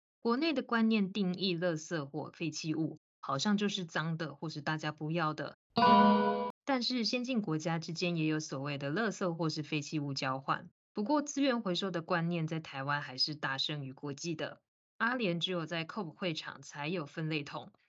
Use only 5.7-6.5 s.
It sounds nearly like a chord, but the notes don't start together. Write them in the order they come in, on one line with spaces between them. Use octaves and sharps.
A#3 B4 G#3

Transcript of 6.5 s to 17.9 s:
但是先进国家之间也有所谓的垃圾或是废弃物交换。不过资源回收的观念在台湾还是大胜于国际的。阿联只有在 COP 会场才有分类桶，